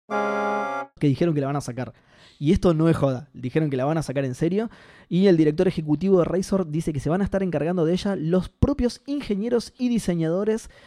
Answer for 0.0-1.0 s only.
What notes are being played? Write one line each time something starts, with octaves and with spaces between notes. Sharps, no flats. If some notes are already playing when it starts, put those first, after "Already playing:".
C3 G#3 C#4 F5 D6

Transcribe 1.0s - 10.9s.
que dijeron que la van a sacar. Y esto no es joda, dijeron que la van a sacar en serio. Y el director ejecutivo de Razor dice que se van a estar encargando de ella los propios ingenieros y diseñadores